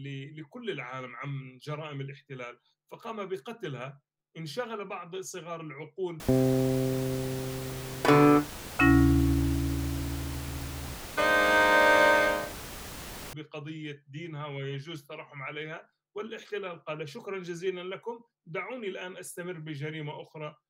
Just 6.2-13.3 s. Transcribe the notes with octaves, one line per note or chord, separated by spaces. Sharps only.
C3
B2 D3
D2 C3 C#4 E4 A#6
G#3 A#3 D4 D#4 C5 D5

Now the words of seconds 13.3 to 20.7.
بقضية دينها ويجوز الترحم عليها. والاحتلال قال شكرا جزيلا لكم. دعوني الآن أستمر بجريمة أخرى.